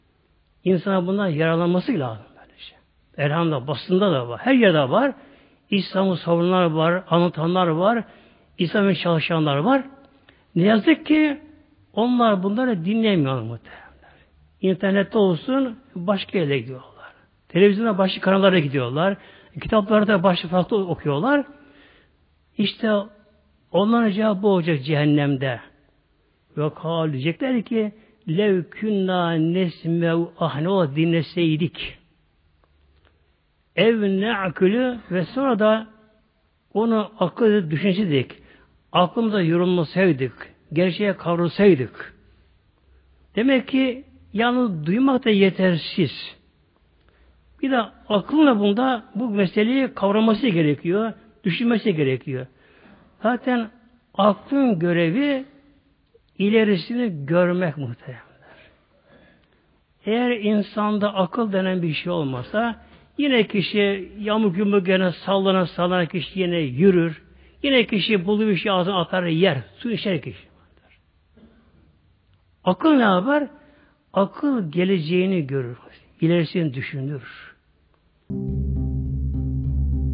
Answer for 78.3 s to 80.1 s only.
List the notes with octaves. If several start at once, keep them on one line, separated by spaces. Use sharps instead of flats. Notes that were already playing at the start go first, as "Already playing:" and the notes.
Already playing: C3 G3
C#2
C3
C#2
C3
C#2
C3